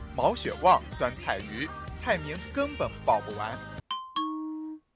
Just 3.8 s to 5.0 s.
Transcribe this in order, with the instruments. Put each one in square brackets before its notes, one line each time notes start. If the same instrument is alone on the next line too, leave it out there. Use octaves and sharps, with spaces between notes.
[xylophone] C6
[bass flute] D#4 [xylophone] C#6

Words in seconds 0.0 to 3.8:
毛血旺、酸菜鱼，菜名根本报不完。